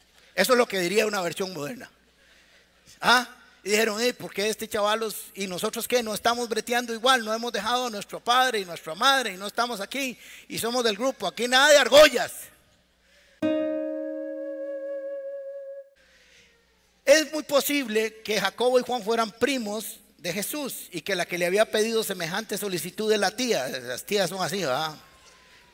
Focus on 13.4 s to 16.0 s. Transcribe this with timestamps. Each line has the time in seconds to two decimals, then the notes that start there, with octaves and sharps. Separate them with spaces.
13.42 D#4 C#5